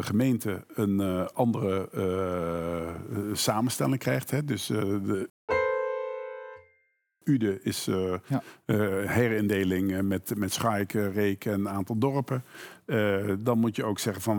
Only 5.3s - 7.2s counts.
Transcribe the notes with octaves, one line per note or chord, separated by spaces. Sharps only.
A4 B4 C5 C7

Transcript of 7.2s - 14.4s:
UDE is Ja. herindeling met, met Schaik, Reek en een aantal dorpen. Dan moet je ook zeggen van